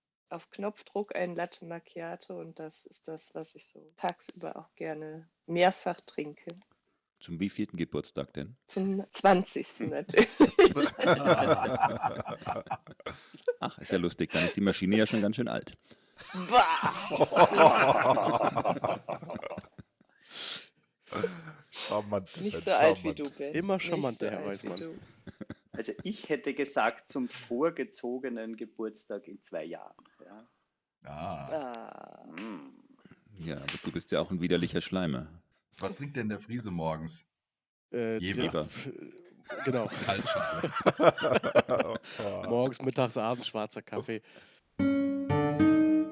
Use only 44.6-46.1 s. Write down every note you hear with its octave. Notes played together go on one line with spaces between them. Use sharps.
C#4
D3
D#4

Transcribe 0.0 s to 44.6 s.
auf Knopfdruck ein Latte Macchiato und das ist das, was ich so tagsüber auch gerne mehrfach trinke. Zum wievielten Geburtstag denn? Zum 20. natürlich. Ach, ist ja lustig, dann ist die Maschine ja schon ganz schön alt. Charmant. Nicht so alt wie du, Ben. Immer Nicht charmant, so der Herr alt wie Reusmann. Also ich hätte gesagt, zum vorgezogenen Geburtstag in zwei Jahren. Ja. Ah, Ah. Ja, aber du bist ja auch ein widerlicher Schleimer. was trinkt denn der Friese morgens? Äh, Jever. der- Genau. Kaltschale. Morgens, mittags, abends schwarzer Kaffee.